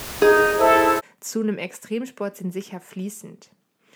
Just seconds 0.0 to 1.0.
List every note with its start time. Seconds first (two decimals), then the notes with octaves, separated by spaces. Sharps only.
0.22 D#4 G#4
0.59 E4 A4 C5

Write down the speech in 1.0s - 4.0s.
zu einem Extremsport sind sicher fließend.